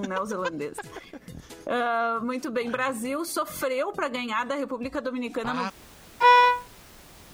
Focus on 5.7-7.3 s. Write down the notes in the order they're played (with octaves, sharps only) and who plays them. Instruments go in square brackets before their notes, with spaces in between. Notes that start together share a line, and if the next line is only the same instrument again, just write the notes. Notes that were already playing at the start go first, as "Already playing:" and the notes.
[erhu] B4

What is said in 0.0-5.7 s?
neozelandês. Uh, muito bem, Brasil sofreu para ganhar da República Dominicana ah, no